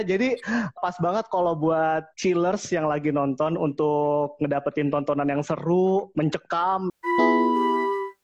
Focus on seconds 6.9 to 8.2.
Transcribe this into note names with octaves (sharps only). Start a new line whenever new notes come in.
F4 B5
B3 E4 G#4
G4